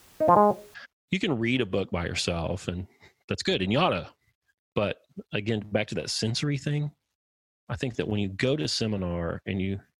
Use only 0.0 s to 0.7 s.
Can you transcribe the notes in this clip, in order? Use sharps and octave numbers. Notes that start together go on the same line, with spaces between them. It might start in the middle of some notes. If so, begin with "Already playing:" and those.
D#4
F3
G#3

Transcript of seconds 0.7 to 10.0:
You can read a book by yourself, and that's good, and you ought to but again, back to that sensory thing, I think that when you go to seminar and you